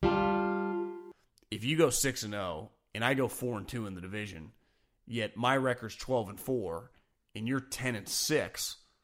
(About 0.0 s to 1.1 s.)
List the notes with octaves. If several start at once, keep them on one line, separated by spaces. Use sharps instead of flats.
G3 F4 A5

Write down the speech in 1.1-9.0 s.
if you go 6 and 0 and I go four and two in the division, yet my record's twelve and four, and you're ten and six,